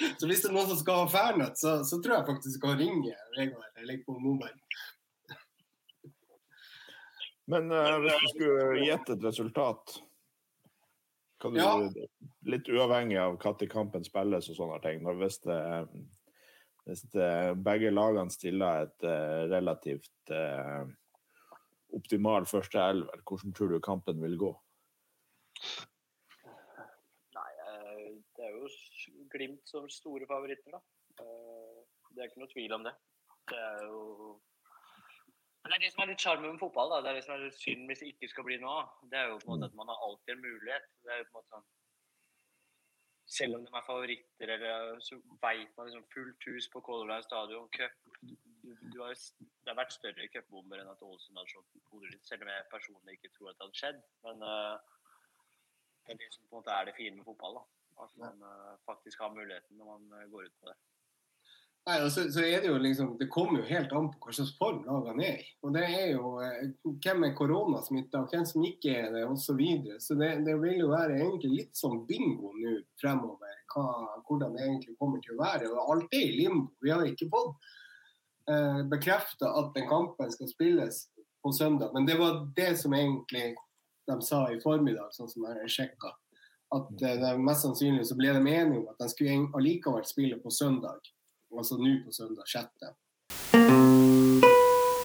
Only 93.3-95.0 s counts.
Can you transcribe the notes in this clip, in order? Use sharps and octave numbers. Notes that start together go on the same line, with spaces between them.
A#3
C3
B4